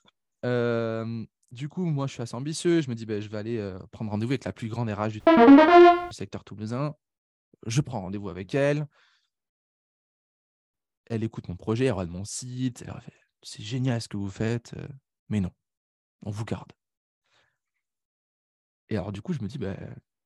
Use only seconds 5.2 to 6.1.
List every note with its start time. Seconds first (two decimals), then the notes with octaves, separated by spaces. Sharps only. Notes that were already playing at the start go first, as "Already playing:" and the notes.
5.27 E4
5.37 A#3
5.47 C#4
5.58 D#4
5.68 F4